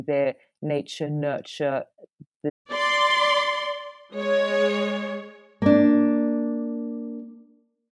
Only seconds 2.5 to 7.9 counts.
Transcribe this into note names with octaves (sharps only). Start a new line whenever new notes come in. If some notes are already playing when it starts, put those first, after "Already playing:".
D5 C6
G#3 C#5
A#3 D4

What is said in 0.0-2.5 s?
their nature, nurture, the